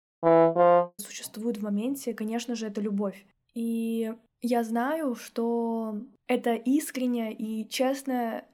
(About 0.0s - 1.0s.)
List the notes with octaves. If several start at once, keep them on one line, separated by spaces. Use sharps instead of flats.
E3
F3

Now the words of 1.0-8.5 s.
существует в моменте, конечно же, это любовь. И я знаю, что эта искренняя и честная